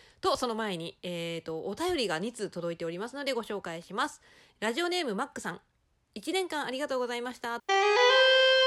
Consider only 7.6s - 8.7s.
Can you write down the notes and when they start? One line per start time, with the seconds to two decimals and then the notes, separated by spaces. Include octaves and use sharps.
7.69 G4
7.83 G#4
7.97 B4
8.10 C5